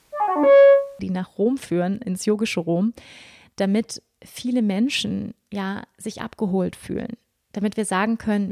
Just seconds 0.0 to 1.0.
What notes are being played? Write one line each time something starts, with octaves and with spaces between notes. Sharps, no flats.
D5
G#4
F#4
D4
C#5